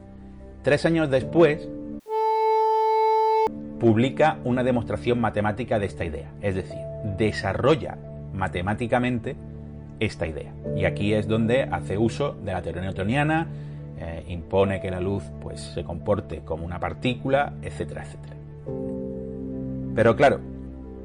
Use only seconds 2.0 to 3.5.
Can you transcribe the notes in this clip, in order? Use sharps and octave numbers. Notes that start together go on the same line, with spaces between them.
A4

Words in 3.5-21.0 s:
publica una demostración matemática de esta idea, es decir, desarrolla matemáticamente esta idea. Y aquí es donde hace uso de la teoría newtoniana, eh, impone que la luz pues, se comporte como una partícula, etcétera, etcétera. Pero claro,